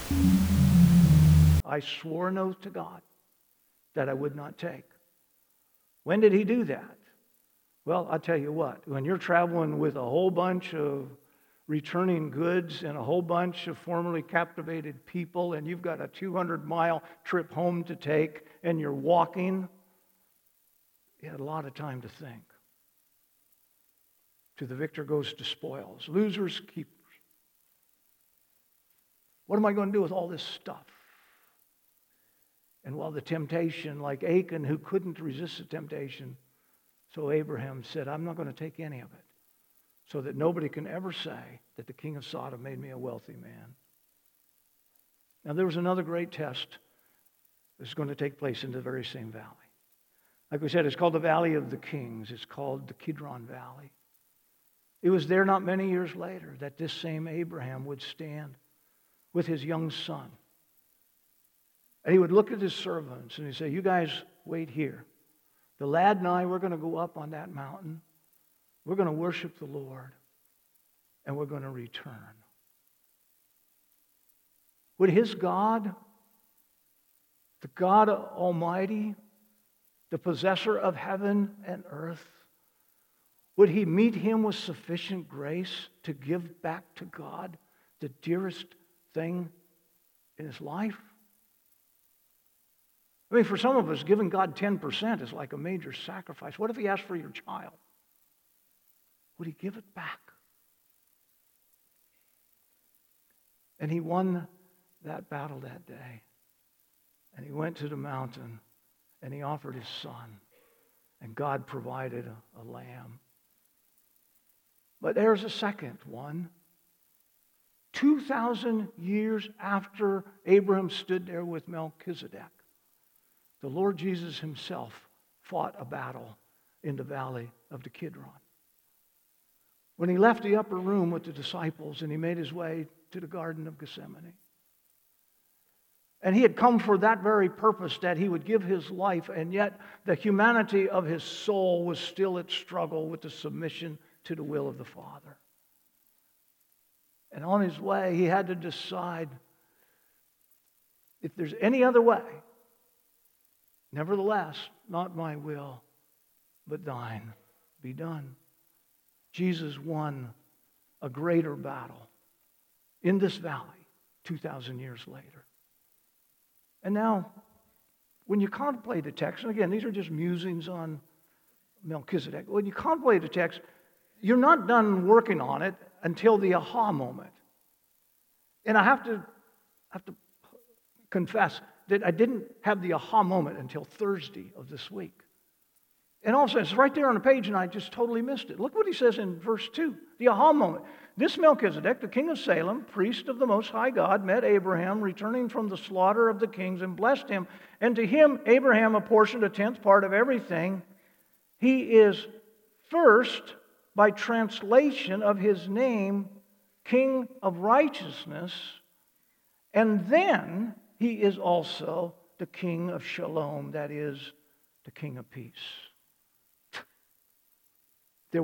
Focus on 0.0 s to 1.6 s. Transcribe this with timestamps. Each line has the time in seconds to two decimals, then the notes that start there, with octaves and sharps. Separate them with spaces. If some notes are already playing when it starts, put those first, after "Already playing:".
0.10 E2 C#4
0.24 F#3
0.33 E2 G3
0.57 C#3 F#3
0.72 F3
0.81 C#3
0.88 F3
1.03 E2 D#3
1.27 E2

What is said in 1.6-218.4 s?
I swore an oath to God that I would not take. When did he do that? Well, I'll tell you what, when you're traveling with a whole bunch of returning goods and a whole bunch of formerly captivated people, and you've got a 200 mile trip home to take, and you're walking, you had a lot of time to think. To the victor goes to spoils, losers, keepers. What am I going to do with all this stuff? And while the temptation, like Achan, who couldn't resist the temptation, so Abraham said, I'm not going to take any of it so that nobody can ever say that the king of Sodom made me a wealthy man. Now, there was another great test that's going to take place in the very same valley. Like we said, it's called the Valley of the Kings, it's called the Kidron Valley. It was there not many years later that this same Abraham would stand with his young son. And he would look at his servants and he'd say, You guys wait here. The lad and I, we're going to go up on that mountain. We're going to worship the Lord and we're going to return. Would his God, the God Almighty, the possessor of heaven and earth, would he meet him with sufficient grace to give back to God the dearest thing in his life? I mean, for some of us, giving God 10% is like a major sacrifice. What if he asked for your child? Would he give it back? And he won that battle that day. And he went to the mountain and he offered his son. And God provided a, a lamb. But there's a second one. 2,000 years after Abraham stood there with Melchizedek, the Lord Jesus himself fought a battle in the valley of the Kidron. When he left the upper room with the disciples and he made his way to the Garden of Gethsemane. And he had come for that very purpose that he would give his life, and yet the humanity of his soul was still at struggle with the submission to the will of the Father. And on his way, he had to decide if there's any other way, nevertheless, not my will, but thine be done. Jesus won a greater battle in this valley 2,000 years later. And now, when you contemplate the text, and again, these are just musings on Melchizedek, when you contemplate the text, you're not done working on it until the aha moment. And I have to, have to confess that I didn't have the aha moment until Thursday of this week. And all of a sudden, it's right there on the page, and I just totally missed it. Look what he says in verse 2, the aha moment. This Melchizedek, the king of Salem, priest of the Most High God, met Abraham returning from the slaughter of the kings and blessed him. And to him, Abraham apportioned a tenth part of everything. He is first, by translation of his name, King of righteousness, and then he is also the King of shalom, that is, the King of peace. There